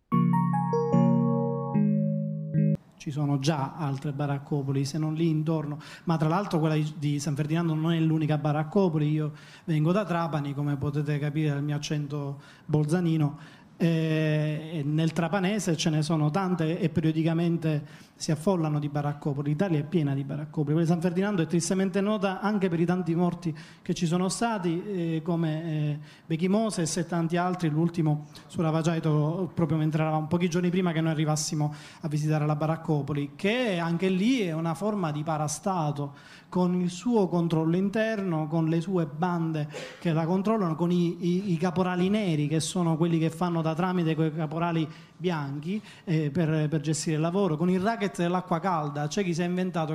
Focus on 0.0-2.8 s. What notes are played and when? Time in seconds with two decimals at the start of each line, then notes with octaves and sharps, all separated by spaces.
0.12 C#3 F3 A#3 C#6
0.33 A#5
0.53 G#5
0.73 A#4
0.92 C#3 F3 A#3 C#5
1.74 D#3 G#3
2.54 D#3 G#3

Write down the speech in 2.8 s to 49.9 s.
ci sono già altre baraccopoli, se non lì intorno, ma tra l'altro quella di San Ferdinando non è l'unica baraccopoli, io vengo da Trapani, come potete capire dal mio accento bolzanino, eh, nel Trapanese ce ne sono tante e periodicamente si affollano di baraccopoli. L'Italia è piena di baraccopoli. Quella di San Ferdinando è tristemente nota anche per i tanti morti che ci sono stati, eh, come eh, Moses e tanti altri. L'ultimo su Ravagiaito, proprio mentre eravamo pochi giorni prima che noi arrivassimo a visitare la baraccopoli, che anche lì è una forma di parastato con il suo controllo interno, con le sue bande che la controllano, con i, i, i caporali neri che sono quelli che fanno da tramite con i caporali bianchi eh, per, per, gestire il lavoro, con il racket dell'acqua calda, c'è chi si è inventato